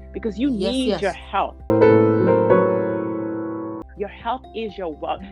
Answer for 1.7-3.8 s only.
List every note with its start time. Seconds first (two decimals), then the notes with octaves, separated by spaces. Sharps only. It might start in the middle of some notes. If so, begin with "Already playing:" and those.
Already playing: A2 A#4 C5
1.81 A4 B4
1.89 A2
2.20 F#3
2.27 A#4 C5
2.50 F#3 B4 C#5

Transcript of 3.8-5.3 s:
Your health is your wealth.